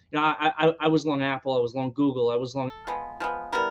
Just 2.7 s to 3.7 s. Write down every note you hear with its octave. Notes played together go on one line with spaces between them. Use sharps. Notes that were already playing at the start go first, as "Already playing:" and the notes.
Already playing: A4
F3 G#3 B3
F3 G#3 B3
G3 B3 E4 A#4